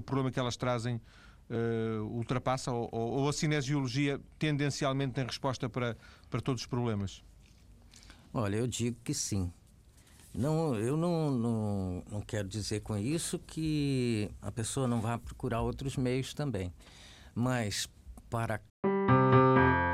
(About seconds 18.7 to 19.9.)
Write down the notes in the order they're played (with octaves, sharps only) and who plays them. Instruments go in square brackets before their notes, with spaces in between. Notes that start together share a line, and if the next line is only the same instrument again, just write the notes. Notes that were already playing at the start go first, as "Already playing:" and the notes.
[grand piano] G3
C3
C3
F2